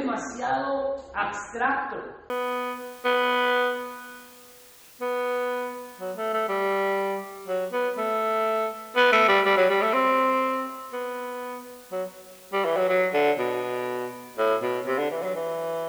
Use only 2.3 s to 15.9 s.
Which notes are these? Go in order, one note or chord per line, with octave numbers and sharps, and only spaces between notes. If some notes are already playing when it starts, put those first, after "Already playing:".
Already playing: B3
B3
B3
F#3
A3
A3
G3
F#3
B3
A3
B3
A3
G3
G3
F#3
G3
A3
C4
B3
F#3
G3
E3
F#3
F#3
D3
B2
A2
B2
C3
D3
E3
F#3
E3